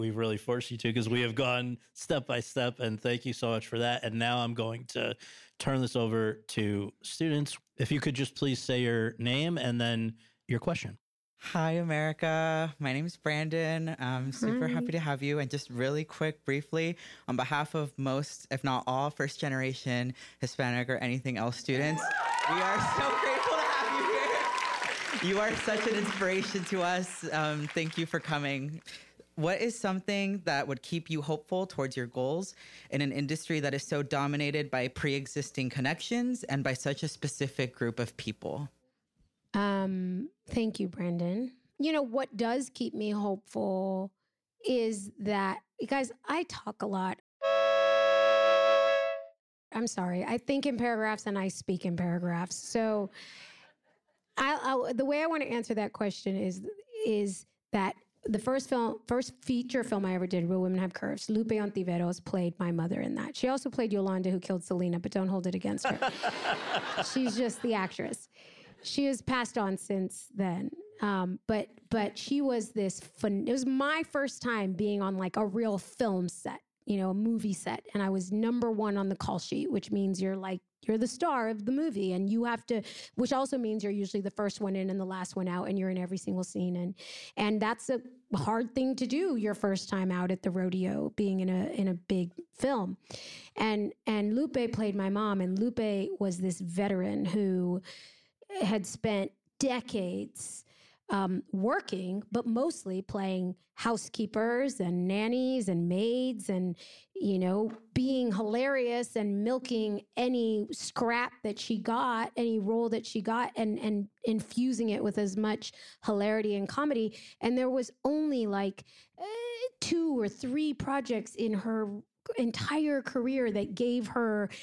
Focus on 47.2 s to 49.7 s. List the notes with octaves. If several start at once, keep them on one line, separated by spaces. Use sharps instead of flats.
C#5 E5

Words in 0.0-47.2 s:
we've really forced you to because we have gone step by step, and thank you so much for that. And now I'm going to turn this over to students. If you could just please say your name and then your question. Hi, America. My name is Brandon. I'm super Hi. happy to have you. And just really quick, briefly, on behalf of most, if not all, first generation Hispanic or anything else students, we are so grateful to have you here. You are such an inspiration to us. Um, thank you for coming. What is something that would keep you hopeful towards your goals in an industry that is so dominated by pre existing connections and by such a specific group of people? Um, thank you, Brandon. You know, what does keep me hopeful is that, guys, I talk a lot.